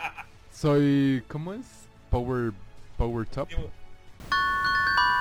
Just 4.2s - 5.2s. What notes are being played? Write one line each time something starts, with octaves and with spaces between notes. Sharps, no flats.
C#6 F#6 A6
C#6 F#6
A6
G6
B5 D6 G6